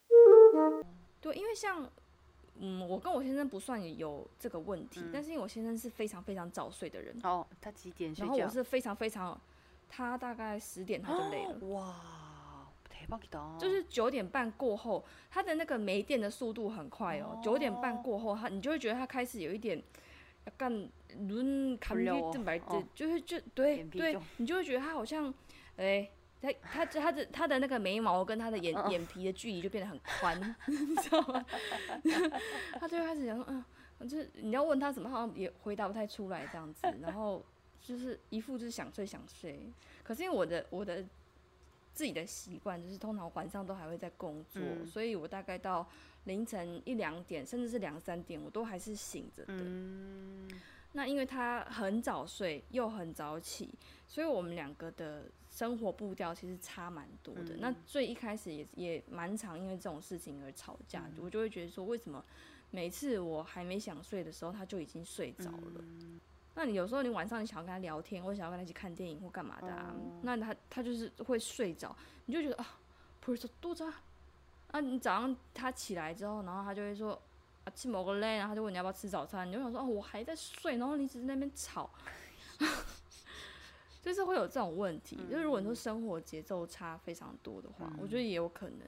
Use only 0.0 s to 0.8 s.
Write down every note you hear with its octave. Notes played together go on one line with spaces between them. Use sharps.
A#4
G4
A4
D#4